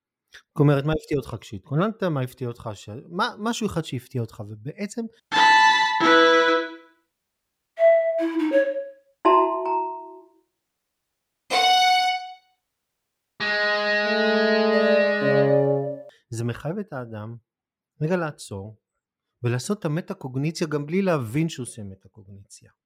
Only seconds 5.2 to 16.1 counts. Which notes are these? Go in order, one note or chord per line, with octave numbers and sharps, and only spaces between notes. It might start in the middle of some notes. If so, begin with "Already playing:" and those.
A5 B5
E4 B4
E5
E4
D#4
C#5
E4 F#4 E5 A5 A#5 C6
A#5
F#5
G#3
A3
D5
C#3